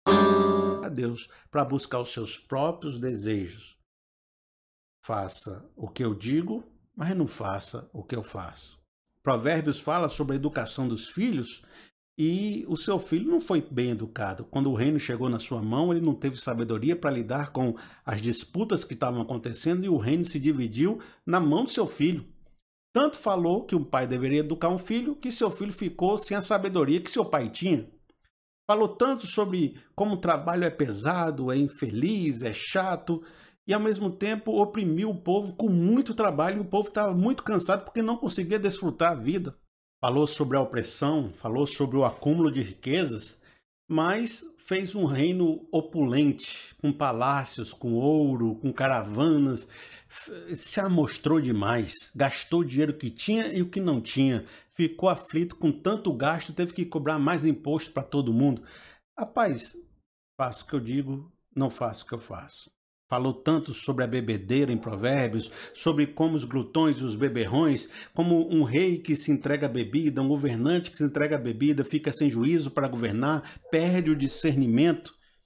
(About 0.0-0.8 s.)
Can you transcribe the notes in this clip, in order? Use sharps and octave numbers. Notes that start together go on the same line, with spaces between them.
F#2 G3 G#3 D4 D5 G5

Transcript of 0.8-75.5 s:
a Deus para buscar os seus próprios desejos. Faça o que eu digo, mas não faça o que eu faço. Provérbios fala sobre a educação dos filhos e o seu filho não foi bem educado. Quando o reino chegou na sua mão, ele não teve sabedoria para lidar com as disputas que estavam acontecendo e o reino se dividiu na mão do seu filho. Tanto falou que o pai deveria educar um filho que seu filho ficou sem a sabedoria que seu pai tinha. Falou tanto sobre como o trabalho é pesado, é infeliz, é chato, e ao mesmo tempo oprimiu o povo com muito trabalho e o povo estava muito cansado porque não conseguia desfrutar a vida falou sobre a opressão, falou sobre o acúmulo de riquezas, mas fez um reino opulente, com palácios, com ouro, com caravanas, se amostrou demais, gastou o dinheiro que tinha e o que não tinha, ficou aflito com tanto gasto, teve que cobrar mais imposto para todo mundo. Rapaz, faço o que eu digo, não faço o que eu faço. Falou tanto sobre a bebedeira em Provérbios, sobre como os glutões e os beberrões, como um rei que se entrega à bebida, um governante que se entrega à bebida, fica sem juízo para governar, perde o discernimento.